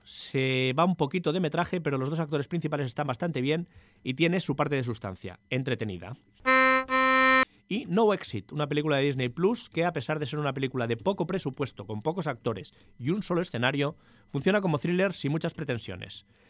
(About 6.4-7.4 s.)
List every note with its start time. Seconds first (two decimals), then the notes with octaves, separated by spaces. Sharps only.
6.47 C4
6.91 C4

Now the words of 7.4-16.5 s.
Y No Exit, una película de Disney Plus que, a pesar de ser una película de poco presupuesto, con pocos actores y un solo escenario, funciona como thriller sin muchas pretensiones.